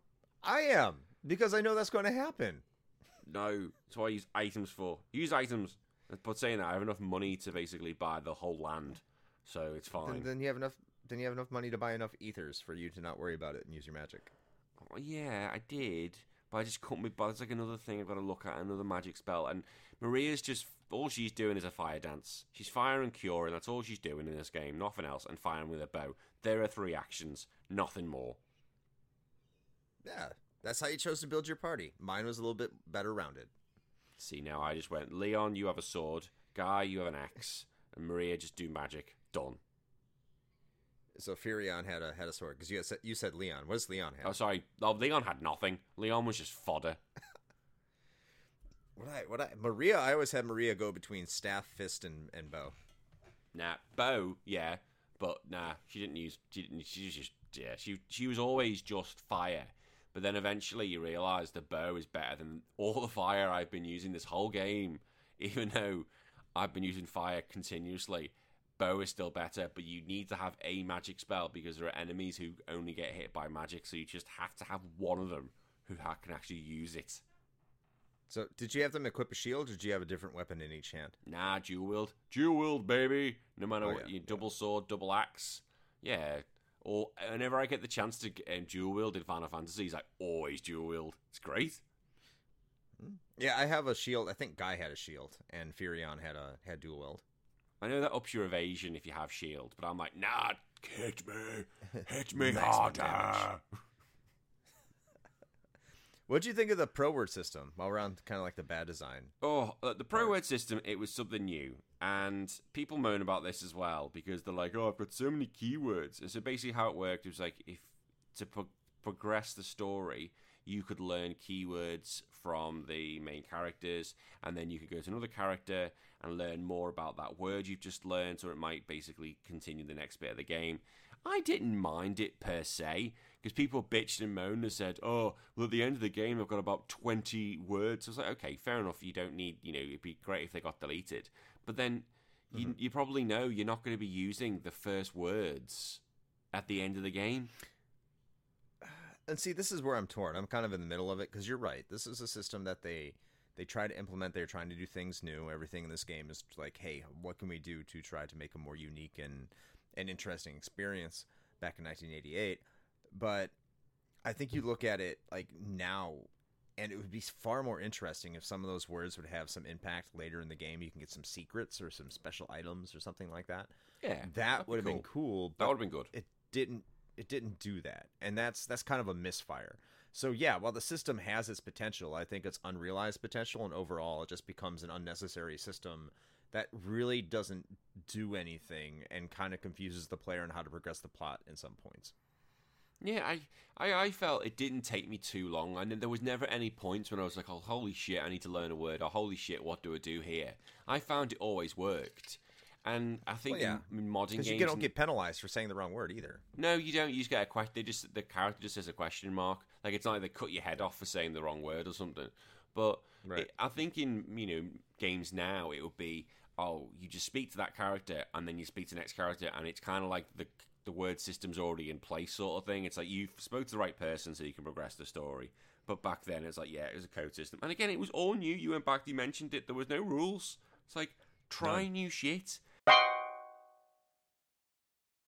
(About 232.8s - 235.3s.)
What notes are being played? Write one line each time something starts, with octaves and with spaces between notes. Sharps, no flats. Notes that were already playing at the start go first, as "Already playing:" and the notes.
D#5 F#5 G5 C6 C#6